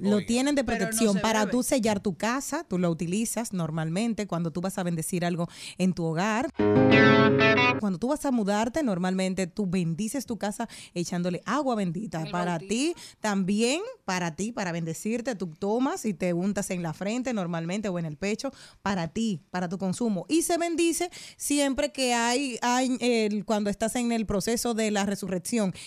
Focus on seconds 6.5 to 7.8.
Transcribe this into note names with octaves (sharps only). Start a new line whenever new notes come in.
G#2 G#3
C3 C4
C#3 A3 C#4
A3
B3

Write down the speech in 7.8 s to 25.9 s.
Cuando tú vas a mudarte, normalmente tú bendices tu casa echándole agua bendita. Para ti, también para ti, para bendecirte, tú tomas y te untas en la frente normalmente o en el pecho. Para ti, para tu consumo. Y se bendice siempre que hay, hay el- cuando estás en el proceso de la resurrección.